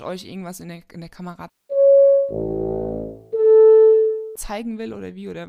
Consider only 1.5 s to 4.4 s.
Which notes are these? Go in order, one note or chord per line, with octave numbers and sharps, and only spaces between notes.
C#5
A1
A4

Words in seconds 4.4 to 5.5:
zeigen will oder wie oder